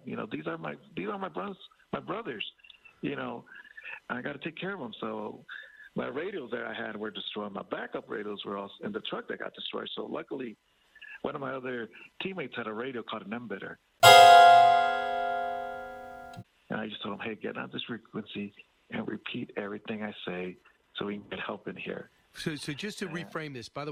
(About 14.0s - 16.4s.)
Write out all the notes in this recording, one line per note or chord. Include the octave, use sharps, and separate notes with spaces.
B3 G#4 C5 F5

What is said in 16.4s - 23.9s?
and I just told him, "Hey, get on this frequency and repeat everything I say, so we can get help in here." So, so just to reframe this, by the